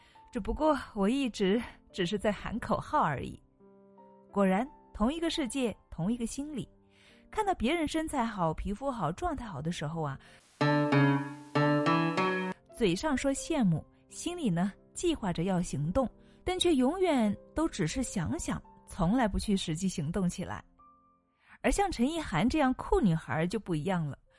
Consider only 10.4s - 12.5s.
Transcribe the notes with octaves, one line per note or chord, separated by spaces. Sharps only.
D3
C#3
D3
E3
F#3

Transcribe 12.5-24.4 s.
嘴上说羡慕，心里呢计划着要行动，但却永远都只是想想。从来不去实际行动起来，而像陈意涵这样酷女孩就不一样了，